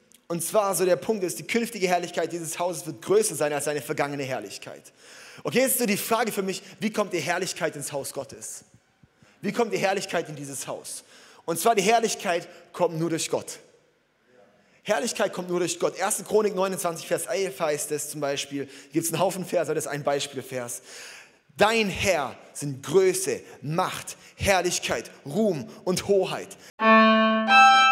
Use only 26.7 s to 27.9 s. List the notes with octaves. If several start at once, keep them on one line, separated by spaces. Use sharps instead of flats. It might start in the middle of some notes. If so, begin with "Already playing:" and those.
A3
G5 E6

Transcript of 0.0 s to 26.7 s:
Und zwar so der Punkt ist, die künftige Herrlichkeit dieses Hauses wird größer sein als seine vergangene Herrlichkeit. Okay, jetzt ist so die Frage für mich, wie kommt die Herrlichkeit ins Haus Gottes? Wie kommt die Herrlichkeit in dieses Haus? Und zwar die Herrlichkeit kommt nur durch Gott. Herrlichkeit kommt nur durch Gott. 1. Chronik 29, Vers 11 heißt es zum Beispiel, gibt es einen Haufen Verse, das ist ein Beispielvers. Dein Herr sind Größe, Macht, Herrlichkeit, Ruhm und Hoheit.